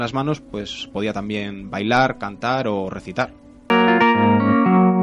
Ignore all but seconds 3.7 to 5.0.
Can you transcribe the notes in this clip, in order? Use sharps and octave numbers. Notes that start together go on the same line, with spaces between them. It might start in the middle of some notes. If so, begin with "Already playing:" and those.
Already playing: F#3 A#3 A#4
F4
A#3 A#4
G#2
C#4
F#3